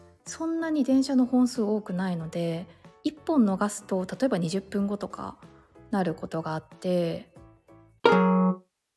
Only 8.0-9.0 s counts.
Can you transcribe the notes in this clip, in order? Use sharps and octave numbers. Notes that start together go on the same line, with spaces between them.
F#3 G#4 A#4